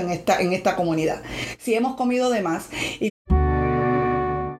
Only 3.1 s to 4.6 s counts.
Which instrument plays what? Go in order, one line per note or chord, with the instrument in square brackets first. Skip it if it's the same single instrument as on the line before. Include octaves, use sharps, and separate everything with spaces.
[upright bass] D2 [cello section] B2 D3 D5 [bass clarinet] F#4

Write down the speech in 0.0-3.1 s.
en esta, en esta comunidad. Si hemos comido de más y